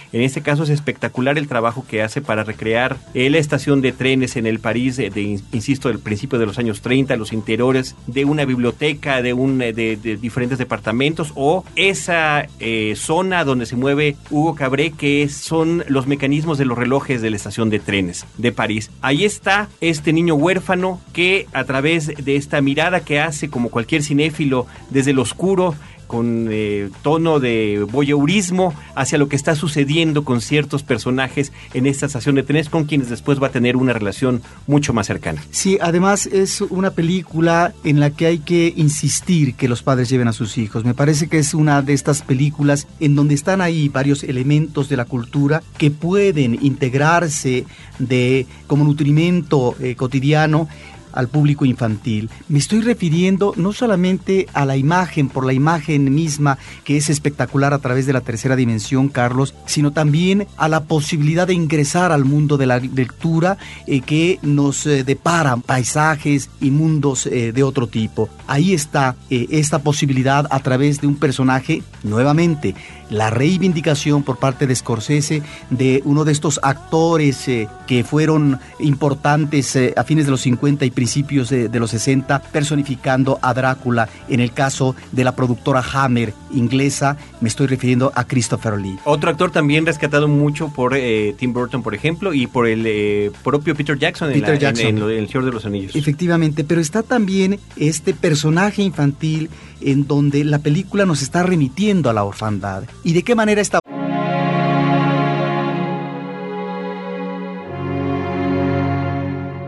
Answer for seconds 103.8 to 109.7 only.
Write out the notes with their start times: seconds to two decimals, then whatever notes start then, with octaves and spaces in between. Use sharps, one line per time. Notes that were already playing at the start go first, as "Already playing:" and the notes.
103.90 D3 F3 G#3 C#4 F4
105.79 F#3 C#4 G#4 B4
107.68 F#2 C#3 F#3 C#4 F4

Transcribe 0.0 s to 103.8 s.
En este caso es espectacular el trabajo que hace para recrear la estación de trenes en el París, de, insisto, del principio de los años 30, los interiores de una biblioteca, de, de, diferentes departamentos, o esa eh, zona donde se mueve Hugo Cabré, que son los mecanismos de los relojes de la estación de trenes de París. Ahí está este niño huérfano que a través de esta mirada que hace como cualquier cinéfilo desde el oscuro con eh, tono de voyeurismo hacia lo que está sucediendo con ciertos personajes en esta estación de trenes con quienes después va a tener una relación mucho más cercana. Sí, además es una película en la que hay que insistir que los padres lleven a sus hijos. Me parece que es una de estas películas en donde están ahí varios elementos de la cultura que pueden integrarse de como nutrimento eh, cotidiano al público infantil. Me estoy refiriendo no solamente a la imagen, por la imagen misma, que es espectacular a través de la tercera dimensión, Carlos, sino también a la posibilidad de ingresar al mundo de la lectura eh, que nos eh, deparan paisajes y mundos eh, de otro tipo. Ahí está esta posibilidad a través de un personaje, nuevamente, la reivindicación por parte de Scorsese de uno de estos actores que fueron importantes a fines de los 50 y principios de, los 60, personificando a Drácula. En el caso de la productora Hammer inglesa, me estoy refiriendo a Christopher Lee. Otro actor también rescatado mucho por eh, Tim Burton, por ejemplo, y por el eh, propio Peter Jackson, en, El Señor de los Anillos. Efectivamente, pero está también este personaje infantil en donde la película nos está remitiendo a la orfandad y de qué manera esta